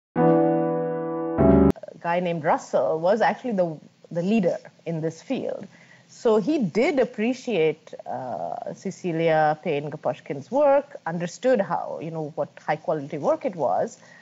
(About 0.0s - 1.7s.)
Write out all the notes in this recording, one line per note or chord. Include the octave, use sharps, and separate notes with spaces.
E3 B3 D4
D2 C#3 G3 C#4 G4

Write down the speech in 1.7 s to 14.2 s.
guy named Russell, was actually the, the leader in this field. So he did appreciate uh, Cecilia Payne Gaposhkin's work, understood how, you know, what high quality work it was,